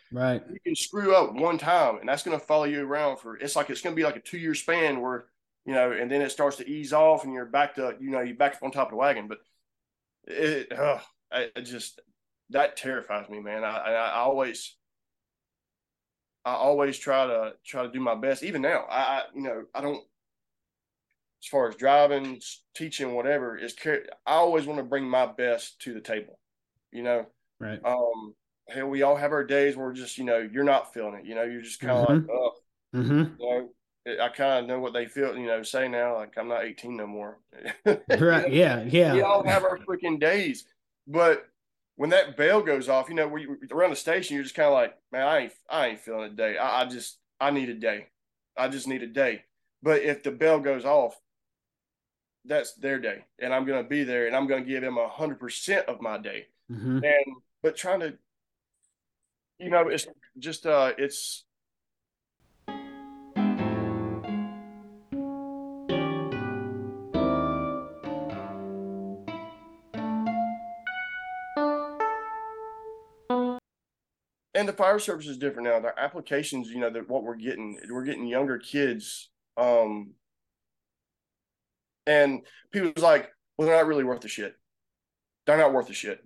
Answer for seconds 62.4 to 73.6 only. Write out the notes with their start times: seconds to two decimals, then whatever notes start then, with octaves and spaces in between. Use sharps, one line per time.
62.68 C#4 G#4
63.36 G#3 B3 D4 G4 E5 G5
63.57 F2 A2 F#3 G3 D#4 E4
64.24 G#3 F5
65.12 C#4
65.89 D#3 F3 C#4 G4 D5
66.32 G#2 B2 G4 B4
67.14 D#2 G#3 C4 D#4 E4 A#4 D5
68.03 D#2 D4
68.29 G2 E4
69.28 E4
69.94 A3 D4
70.26 F5
70.87 F#5
71.57 D4
72.00 A4
73.30 B3